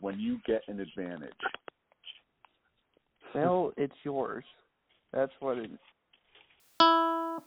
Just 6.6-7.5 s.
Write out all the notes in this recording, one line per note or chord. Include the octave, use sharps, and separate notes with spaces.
E4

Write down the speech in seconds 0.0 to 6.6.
When you get an advantage, Well, it's yours. That's what it.